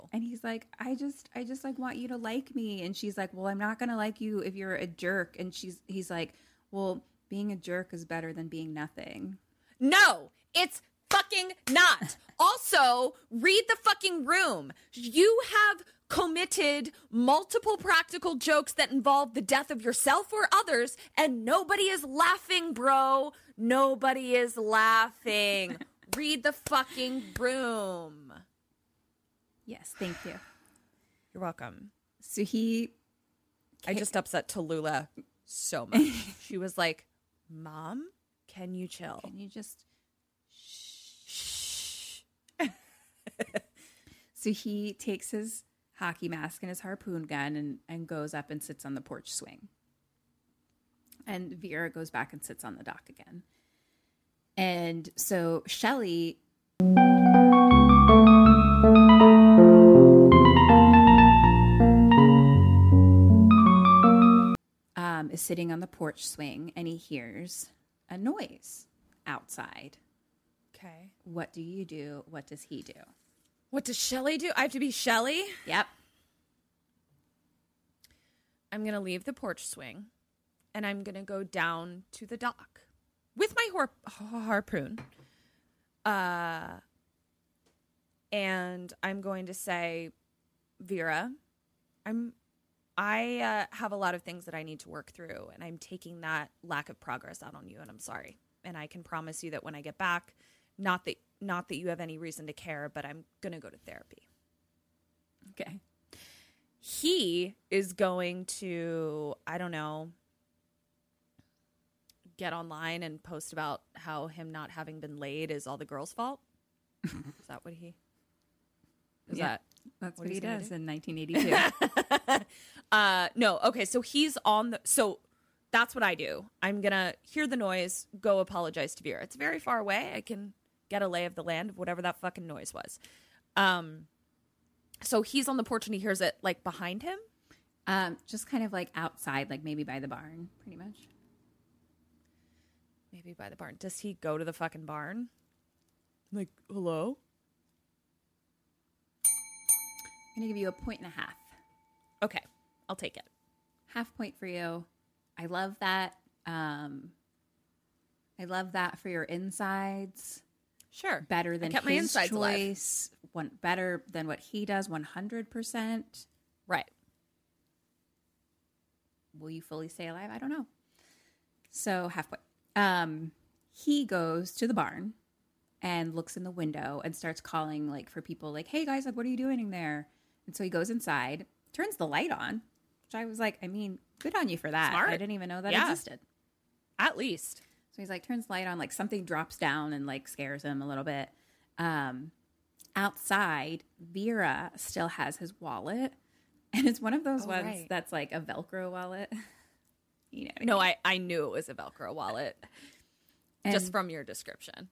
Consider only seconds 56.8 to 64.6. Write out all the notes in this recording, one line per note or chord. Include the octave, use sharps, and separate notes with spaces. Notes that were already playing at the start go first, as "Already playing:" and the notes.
Already playing: F#3
B3 G5
F#5
B3 G5
C#6
C#2 C#6
D6
A3 C#6
D#6
C#2 E6
A3
D#6
B5
A3 A#5
F3
C3
E2 C6
B5
A#5
A#3 A5
A5
A#1 A#5
A5
A#1 A#5
A#3
A#5
C#3 B5
F#2
F#2
A3
D#6
D6
F#3 C#6
D6
A#3 E6
D#6